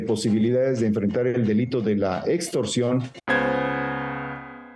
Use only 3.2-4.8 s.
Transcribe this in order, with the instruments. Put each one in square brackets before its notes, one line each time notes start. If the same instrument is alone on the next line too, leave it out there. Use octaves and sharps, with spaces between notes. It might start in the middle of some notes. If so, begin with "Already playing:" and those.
[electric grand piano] C#2 C#3 B3 C5 G#6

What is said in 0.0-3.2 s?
posibilidades de enfrentar el delito de la extorsión,